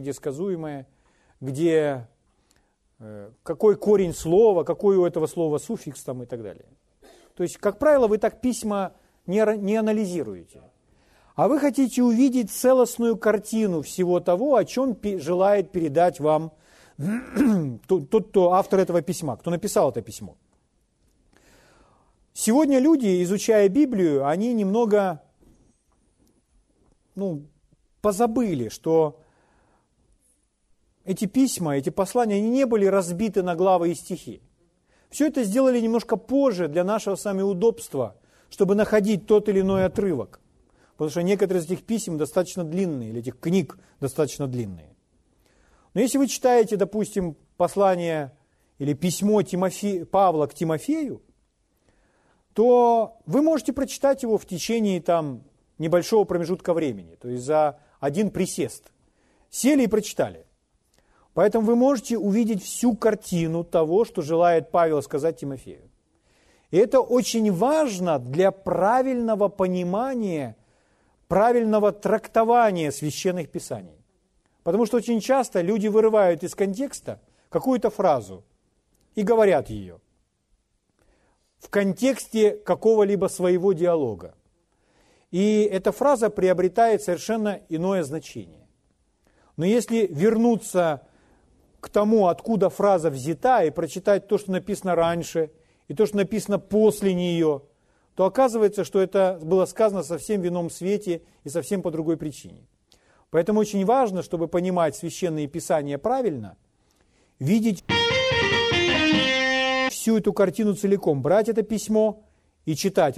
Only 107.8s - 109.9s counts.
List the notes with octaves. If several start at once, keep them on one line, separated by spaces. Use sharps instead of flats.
A#4
C5
A#4
G4
A#4
F4
C4
D#4
C4